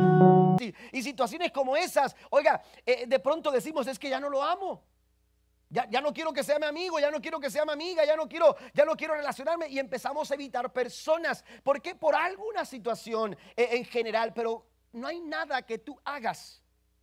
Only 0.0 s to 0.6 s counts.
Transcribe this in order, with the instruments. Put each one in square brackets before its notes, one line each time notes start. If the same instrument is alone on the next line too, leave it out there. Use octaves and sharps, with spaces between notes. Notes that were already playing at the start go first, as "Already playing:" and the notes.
Already playing: [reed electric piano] D#3 F#3 [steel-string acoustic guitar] F#4
[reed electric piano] F#3